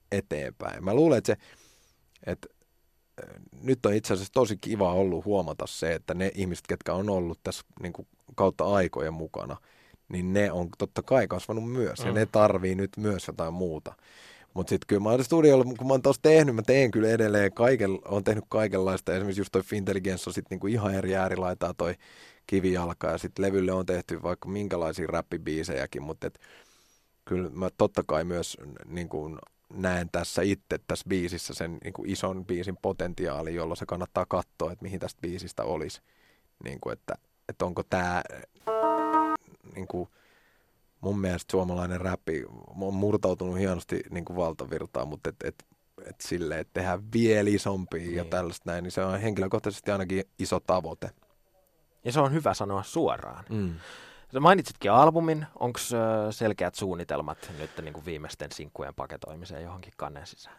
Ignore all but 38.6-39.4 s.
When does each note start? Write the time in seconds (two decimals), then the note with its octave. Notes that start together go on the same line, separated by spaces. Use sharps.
38.67 A3
38.82 D#4
38.98 D#4
39.13 D#4